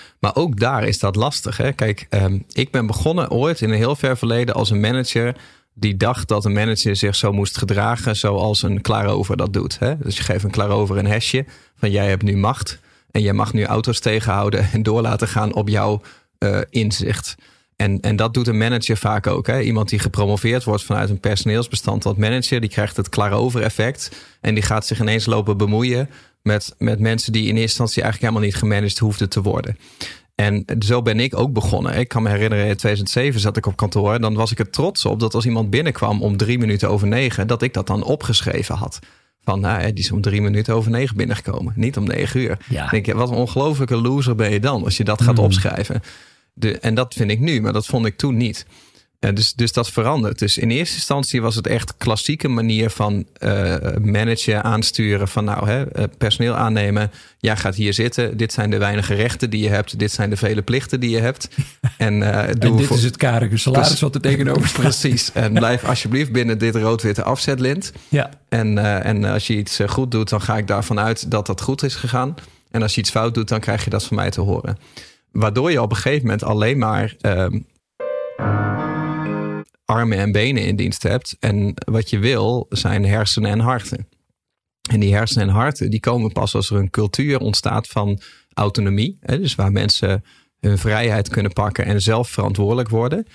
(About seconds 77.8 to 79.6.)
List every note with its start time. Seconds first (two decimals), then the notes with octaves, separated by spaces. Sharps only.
78.00 B4 C5 D5
78.39 G1 G#2 C#5 F#6
78.76 D#3
79.25 G#3 C5 D#7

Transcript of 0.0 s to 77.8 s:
Maar ook daar is dat lastig. Hè? Kijk, um, ik ben begonnen ooit in een heel ver verleden als een manager die dacht dat een manager zich zo moest gedragen zoals een klaarover dat doet. Hè? Dus je geeft een klaarover een hesje van jij hebt nu macht en jij mag nu auto's tegenhouden en door laten gaan op jouw uh, inzicht. En, en dat doet een manager vaak ook. Hè? Iemand die gepromoveerd wordt vanuit een personeelsbestand tot manager, die krijgt het klaar-over effect. En die gaat zich ineens lopen bemoeien met, met mensen die in eerste instantie eigenlijk helemaal niet gemanaged hoefden te worden. En zo ben ik ook begonnen. Ik kan me herinneren, in 2007 zat ik op kantoor. Dan was ik er trots op dat als iemand binnenkwam om drie minuten over negen, dat ik dat dan opgeschreven had. Van, nou, die is om drie minuten over negen binnengekomen. Niet om negen uur. Ja. Dan denk je, wat een ongelofelijke loser ben je dan als je dat gaat Mm. opschrijven. De, en dat vind ik nu, maar dat vond ik toen niet. Ja, dus, dus dat verandert. Dus in eerste instantie was het echt klassieke manier van uh, managen, aansturen. Van nou, hè, eh, personeel aannemen. Jij gaat hier zitten. Dit zijn de weinige rechten die je hebt. Dit zijn de vele plichten die je hebt. En, uh, doe en dit is het karige salaris wat er tegenover staat. Precies. En blijf alsjeblieft binnen dit rood-witte afzetlint. Ja. En, uh, en als je iets goed doet, dan ga ik daarvan uit dat dat goed is gegaan. En als je iets fout doet, dan krijg je dat van mij te horen. Waardoor je op een gegeven moment alleen maar ehm,